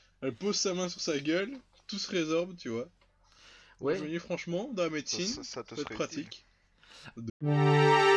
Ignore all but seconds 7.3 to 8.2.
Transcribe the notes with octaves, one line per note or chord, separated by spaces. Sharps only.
D3 G4 A4 A#5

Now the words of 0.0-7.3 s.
Elle pose sa main sur sa gueule, tout se résorbe, tu vois. Ouais. Je me dis, franchement, dans la médecine, Ça, ça te ça peut être serait pratique. De ouf.